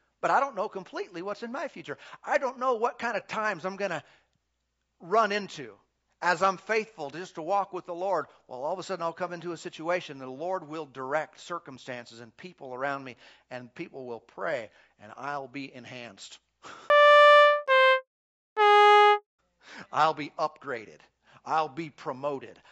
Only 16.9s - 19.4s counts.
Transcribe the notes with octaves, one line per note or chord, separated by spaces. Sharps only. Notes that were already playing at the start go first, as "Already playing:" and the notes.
Already playing: D5
C5
G#4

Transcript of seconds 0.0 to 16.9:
but I don't know completely what's in my future. I don't know what kind of times I'm going to run into as I'm faithful just to walk with the Lord, well, all of a sudden I'll come into a situation and the Lord will direct circumstances and people around me, and people will pray, and I'll be enhanced.